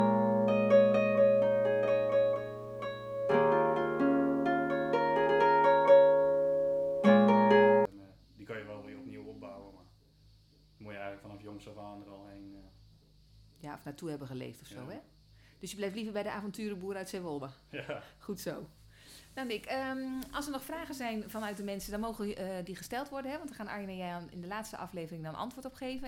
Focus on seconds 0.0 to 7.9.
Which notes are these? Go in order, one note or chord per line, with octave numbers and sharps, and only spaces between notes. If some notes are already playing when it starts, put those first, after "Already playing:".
Already playing: A#2 G#3 A#4 C#5
D#5
C#5
D#5
C#5
D#4
G#4
C#5 D#5
C#5
C#5
C#5
D#2 D#3 A#3 G#4
F4
F4
C#4
F4
C#5
A#4
G#4
G#4
A#4
C#5
C#5
A#2 G#3 C#5
A#4
G#4